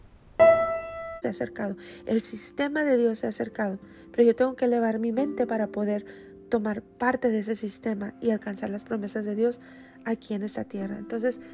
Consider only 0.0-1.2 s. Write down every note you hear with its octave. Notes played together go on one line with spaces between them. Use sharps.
E5